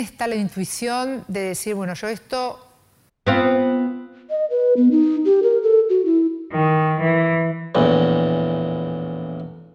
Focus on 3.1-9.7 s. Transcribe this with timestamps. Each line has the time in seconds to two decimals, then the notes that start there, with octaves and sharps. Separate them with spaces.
3.27 B3 C4 F4
4.30 D#5
4.50 B4
4.77 B3
4.91 D#4
5.25 G4
5.43 A#4
5.63 A4
5.89 F#4
6.05 E4
6.52 D#3
7.01 E3
7.75 A#1 E2 A2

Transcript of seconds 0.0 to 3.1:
está la intuición de decir, bueno, yo esto